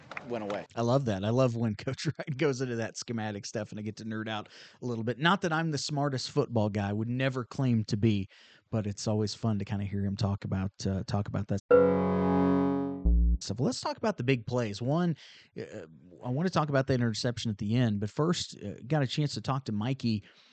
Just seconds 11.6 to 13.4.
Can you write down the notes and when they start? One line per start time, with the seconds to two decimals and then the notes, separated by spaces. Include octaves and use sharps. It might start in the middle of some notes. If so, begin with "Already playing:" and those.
11.71 F#2 C#3 B4 C5
13.05 A#1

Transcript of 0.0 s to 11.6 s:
went away. I love that. I love when Coach Wright goes into that schematic stuff and I get to nerd out a little bit. Not that I'm the smartest football guy, would never claim to be, but it's always fun to kind of hear him talk about uh, talk about that